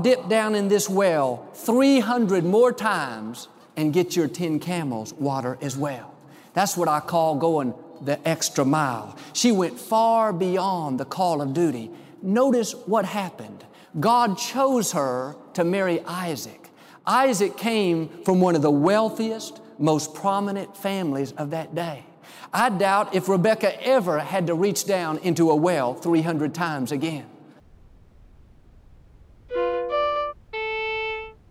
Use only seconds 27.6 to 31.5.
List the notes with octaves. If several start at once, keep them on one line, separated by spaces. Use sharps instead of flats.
F4 B4
D5
A4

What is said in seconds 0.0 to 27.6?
dip down in this well 300 more times and get your 10 camels water as well. That's what I call going the extra mile. She went far beyond the call of duty. Notice what happened. God chose her to marry Isaac. Isaac came from one of the wealthiest, most prominent families of that day. I doubt if Rebecca ever had to reach down into a well 300 times again.